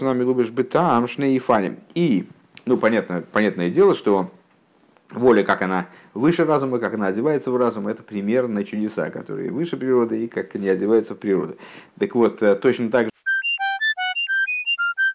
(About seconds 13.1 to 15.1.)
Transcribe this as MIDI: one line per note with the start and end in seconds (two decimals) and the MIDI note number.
13.26 13.43 91
13.43 13.58 101
13.59 13.78 79
13.80 13.91 93
13.97 14.12 78
14.15 14.28 101
14.28 14.44 91
14.47 14.64 99
14.66 14.74 101
14.79 14.91 89
14.98 15.08 91